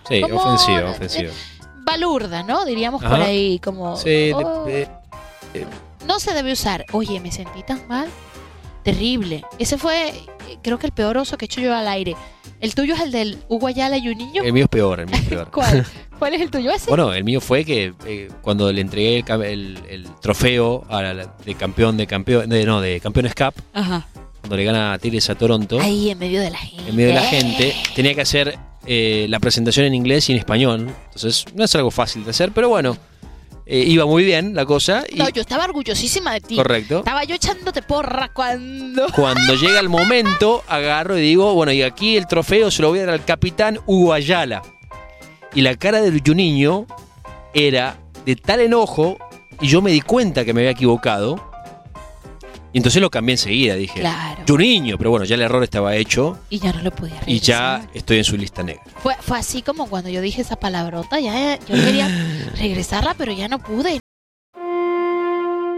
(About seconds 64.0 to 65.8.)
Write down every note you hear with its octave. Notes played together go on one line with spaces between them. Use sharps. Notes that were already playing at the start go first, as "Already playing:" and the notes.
F4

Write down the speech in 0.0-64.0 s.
Sí, como, ofensiva, eh, ofensiva. Balurda, ¿no? Diríamos Ajá. por ahí, como... Sí, oh, de- no se debe usar. Oye, me sentí tan mal. Terrible. Ese fue, eh, creo que el peor oso que he hecho yo al aire. ¿El tuyo es el del Hugo Ayala y un niño? el mío es peor, el mío es peor. ¿Cuál? ¿Cuál es el tuyo? ¿Ese? Bueno, el mío fue que eh, cuando le entregué el, cam- el- el trofeo a la- de campeón de campeón, de, no, de campeones Cup, Ajá. cuando le gana a Tigres a Toronto, Ahí, en medio de la gente. en medio de la gente, tenía que hacer eh, la presentación en inglés y en español. Entonces, no es algo fácil de hacer, pero bueno, eh, iba muy bien la cosa. Y No, yo estaba orgullosísima de ti. Correcto. Estaba yo echándote porra cuando... cuando llega el momento, agarro y digo, bueno, y aquí el trofeo se lo voy a dar al capitán Hugo Ayala. Y la cara del Juninho era de tal enojo, y yo me di cuenta que me había equivocado. Y entonces lo cambié enseguida, dije, Claro. Juninho, pero bueno, ya el error estaba hecho Y ya no lo podía y ya regresar. estoy en su lista negra. Fue, fue así como cuando yo dije esa palabrota, ya yo quería regresarla, pero ya no pude.